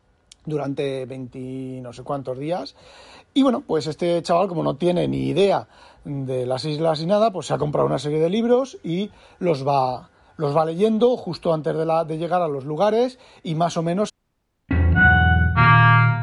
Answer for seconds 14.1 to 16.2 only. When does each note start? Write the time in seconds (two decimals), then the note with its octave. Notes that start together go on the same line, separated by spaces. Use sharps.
14.71 E2 C#4
14.95 B1 E2 G#2 F#5
15.57 A#2 D#3 A#3